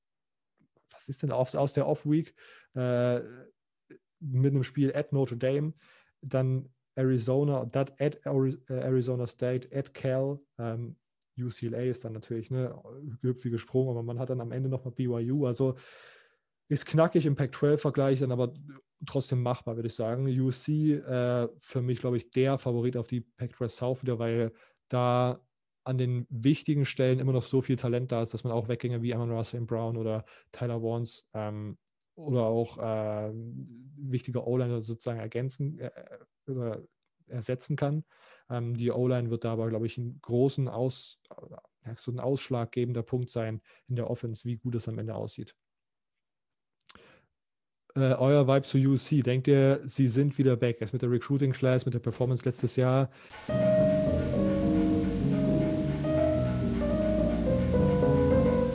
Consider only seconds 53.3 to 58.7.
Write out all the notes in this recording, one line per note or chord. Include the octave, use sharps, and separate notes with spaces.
C#2 B2 F#3 D#5
D#5
A1 G2 D3 F3
F1 D#2 D#3 D5
G1 G2 D#3 G3 C#5
G#1 F#2 D#3
G1 F#2 D3
C#2 C#3 F#3
D#5
G#1 G#2 E3 G3
D2 D3 G3
E2 C3 D#3 D#5
E5
B1 B2 F#3
A#1 A#2 G3
D5
A#1 G#2 F3 D#5
A#1 A2 F3 D5
E2 B2 F#3 C5
G1 G2 D3 F3 B4
E1 E2 C#3 B4
A#1 A#2 F#3 C5
B4